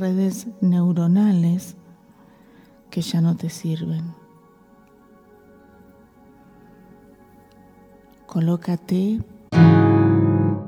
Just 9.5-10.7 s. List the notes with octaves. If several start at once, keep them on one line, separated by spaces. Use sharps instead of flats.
G#2 C#3 E3 F#3 D#4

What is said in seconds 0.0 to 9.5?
redes neuronales que ya no te sirven. Colócate